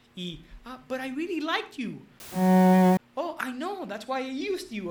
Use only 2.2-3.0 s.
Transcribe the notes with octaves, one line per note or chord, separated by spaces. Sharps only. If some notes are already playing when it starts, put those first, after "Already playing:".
F#3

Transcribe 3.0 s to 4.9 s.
Oh, I know, that's why I used you.